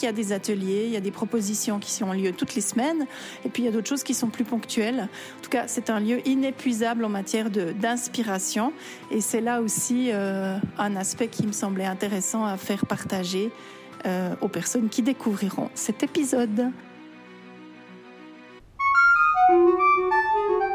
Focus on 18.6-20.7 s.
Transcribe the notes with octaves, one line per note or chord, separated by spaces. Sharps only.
C#6
F6
D#6
F#5
F4
F#4
D6
F#4
A5
G#4
F#4
G5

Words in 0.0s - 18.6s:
Il y a des ateliers, il y a des propositions qui ont lieu toutes les semaines, et puis il y a d'autres choses qui sont plus ponctuelles. En tout cas, c'est un lieu inépuisable en matière d'inspiration, et c'est là aussi euh, un aspect qui me semblait intéressant à faire partager euh, aux personnes qui découvriront cet épisode.